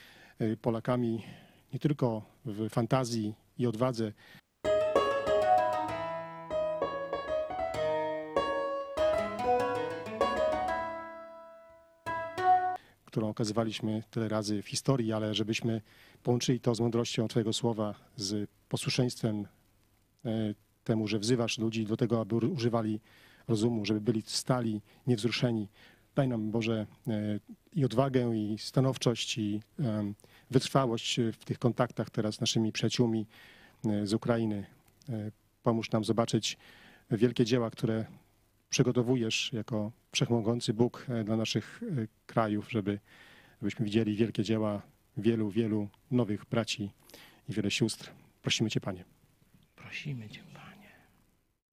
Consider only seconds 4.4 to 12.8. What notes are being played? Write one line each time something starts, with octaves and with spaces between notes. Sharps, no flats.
G#4 D#5
A4
G#4 C#5
A4
G#4 D#5
F#4
E4
D#4
E3 E5
D#5
C#5
C#5
D#5
F#5
E5
D#3 D#5
C#5
E3 D#5
G#3 E5
B3
B4
C#4
D#3
E3
A3
B3 C#5
B3 D#5
D#4 F#5
E4 E5
E4 E5
F#4